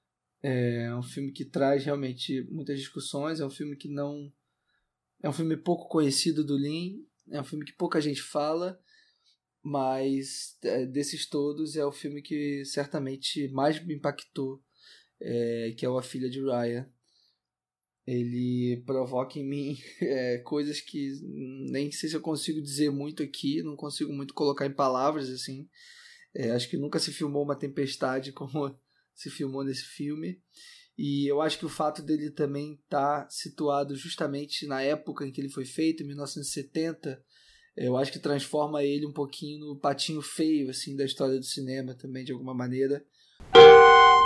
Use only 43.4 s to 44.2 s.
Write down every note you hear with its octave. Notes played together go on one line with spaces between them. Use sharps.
G4 A#4 F#5 C6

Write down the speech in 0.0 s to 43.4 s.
é um filme que traz realmente muitas discussões, é um filme que não. É um filme pouco conhecido do Lin, é um filme que pouca gente fala, mas é, desses todos é o filme que certamente mais me impactou, é, que é A Filha de Raya ele provoca em mim é, coisas que nem sei se eu consigo dizer muito aqui, não consigo muito colocar em palavras assim. É, acho que nunca se filmou uma tempestade como se filmou nesse filme. E eu acho que o fato dele também estar tá situado justamente na época em que ele foi feito, em 1970, eu acho que transforma ele um pouquinho no patinho feio assim da história do cinema também de alguma maneira.